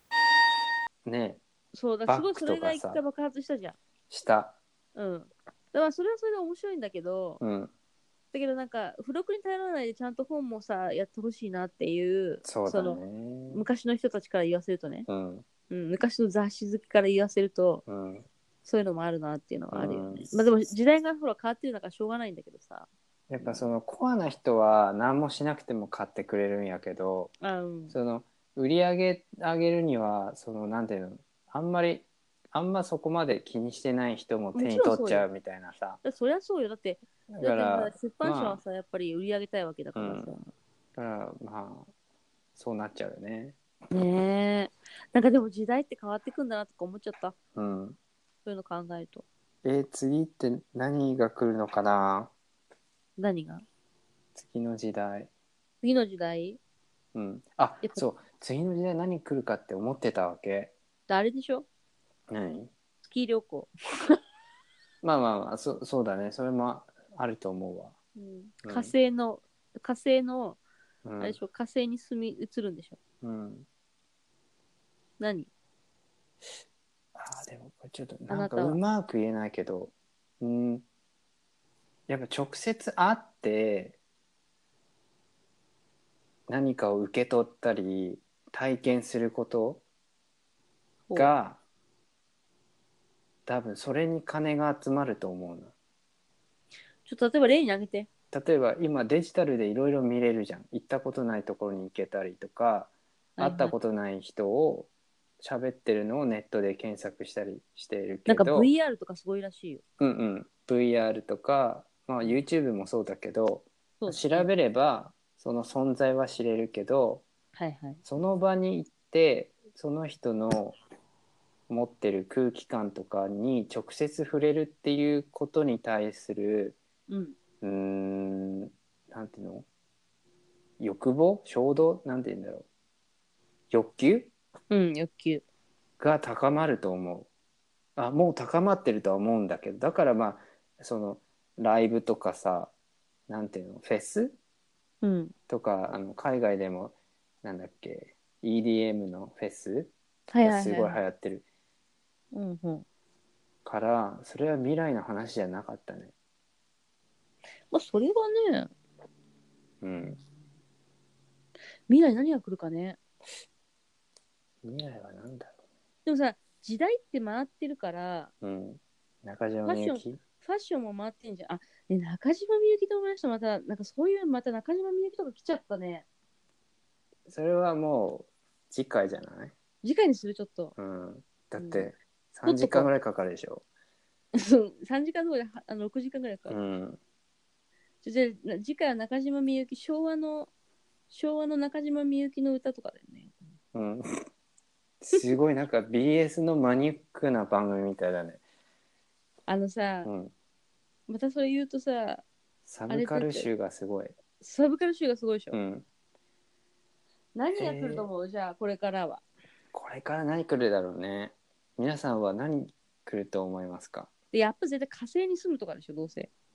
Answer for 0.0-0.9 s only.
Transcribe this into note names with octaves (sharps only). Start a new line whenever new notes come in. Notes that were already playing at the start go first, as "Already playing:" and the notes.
A#5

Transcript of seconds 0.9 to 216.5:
ねそうだ、すごいそれが一回爆発したじゃん。した。うん。だからそれはそれで面白いんだけど、うん。だけどなんか付録に頼らないでちゃんと本もさやってほしいなっていうそうだのね昔の人たちから言わせるとね、うん。うん、昔の雑誌好きから言わせるとうんそういうのもあるなっていうのはあるよね、うん。まあでも時代がほら変わってるのからしょうがないんだけどさ。やっぱそのコアな人は何もしなくても買ってくれるんやけどあうん。その売り上げ上げるにはそのなんていうのあんまりあんまそこまで気にしてない人も手に取っちゃうみたいなさ。だそりゃそうよ。だってだだから出版社はさ、やっぱり売り上げたいわけだからさ、だからまあそうなっちゃうよね。ねえ。なんかでも時代って変わってくんだなとか思っちゃった。うんそういうの考えると。えー次って何が来るのかな？何が？次の時代。次の時代？うん。あやっぱそう。次の時代何来るかって思ってたわけ？あれでしょ？何？スキー旅行、まあまあまあそそうだね。それもあると思うわ。うん。うん。火星の火星のうん。あれでしょ？火星に住み移るんでしょ？うん。何？あーでもこれちょっとあなんかうまく言えないけどうん。やっぱ直接会って何かを受け取ったり体験することが多分それに金が集まると思うなちょっと例えば例に挙げて。例えば今デジタルでいろいろ見れるじゃん。行ったことないところに行けたりとか会ったことない人を 喋ってるのをネットで検索したりしているけなんかど VR とかすごいらしいよ。うんうん。VR とか、まあ、YouTube もそうだけど そう調べればその存在は知れるけどはいはい。その場に行ってその人の持ってる空気感とかに直接触れるっていうことに対するうん。うなんていうの？欲望？衝動？なんて言うんだろう。欲求？うん欲求。が高まると思う。あもう高まってるとは思うんだけど。だからまあそのライブとかさなんていうのフェス？うん。とかあの海外でも なんだっけ EDM のフェス？はいはいすごい流行ってる。うんうん。からそれは未来の話じゃなかったね。まあそれはねうん。未来何が来るかね未来は何だろでもさ時代って回ってるからううん。中島みゆき？ファッションも回ってんじゃん。あね中島みゆきと思いました。またなんかそういうまた中島みゆきとか来ちゃったね。それはもう次回じゃない？次回にするちょっと。うん。だっうて 3時間ぐらいかかるでしょ。そう3時間ぐらいあの6時間ぐらいか、うん。じゃじゃあ次回は中島みゆき昭和の昭和の中島みゆきの歌とかだよね。うん すごいなんか BS のマニアックな番組みたいだね。あのさ、うん。またそれ言うとさサブカル集がすごい。サブカル集がすごいでしょ、うん。何が来ると思う、じゃあこれからは。これから何来るだろうね。皆さんは何来ると思いますか？でやっぱ絶対火星に住むとかでしょどうせ。